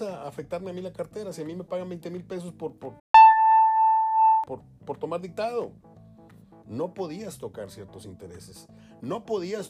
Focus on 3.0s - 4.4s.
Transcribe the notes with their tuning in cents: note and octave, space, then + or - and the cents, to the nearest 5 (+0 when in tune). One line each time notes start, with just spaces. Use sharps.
A5 +10